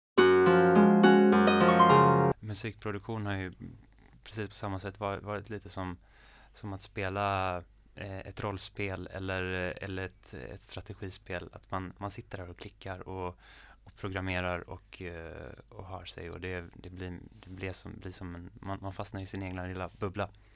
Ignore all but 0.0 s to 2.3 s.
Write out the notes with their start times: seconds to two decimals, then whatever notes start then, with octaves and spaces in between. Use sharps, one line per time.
0.17 F#2 F#4
0.46 F3
0.75 G#3
1.03 C#4 F#4
1.32 F#2
1.47 D#5
1.60 F3
1.68 C#6
1.79 C6
1.89 C#3 A#5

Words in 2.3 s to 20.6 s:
musikproduktion har ju precis på samma sätt varit, varit lite som, som att spela eh, ett rollspel eller, eller ett, ett strategispel. Att man, man sitter där och klickar och programmerar och, eh, och har sig och det, det, blir, det blir, som, blir som en, man, man fastnar i sin egna lilla bubbla.